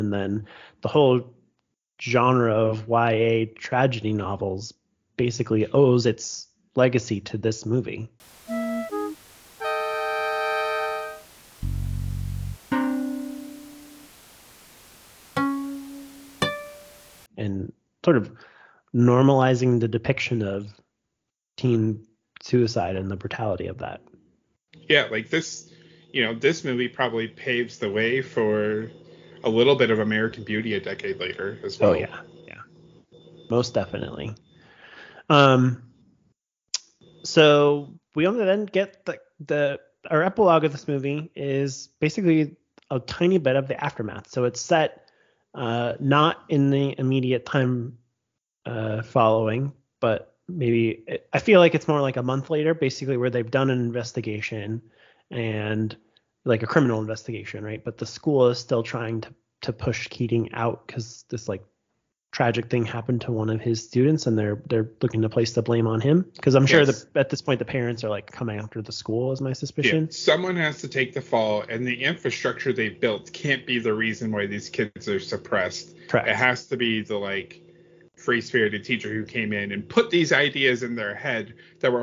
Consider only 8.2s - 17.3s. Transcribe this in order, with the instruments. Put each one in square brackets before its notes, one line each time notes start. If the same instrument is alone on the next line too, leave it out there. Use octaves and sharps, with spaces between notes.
[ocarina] A#3 [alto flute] E5
[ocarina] D#4 [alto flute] G#4
[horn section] A4 D#5 G5
[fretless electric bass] F#1
[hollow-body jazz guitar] C4 D4 A#5
[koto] C#4
D5